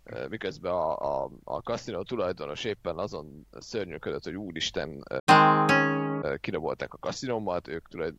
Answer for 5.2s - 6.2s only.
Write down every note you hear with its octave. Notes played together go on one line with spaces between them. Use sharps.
D#3 G#3 C4
C#4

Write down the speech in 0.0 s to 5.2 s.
miközben a, a, a kaszinó tulajdonos éppen azon szörnyűködött, hogy úristen,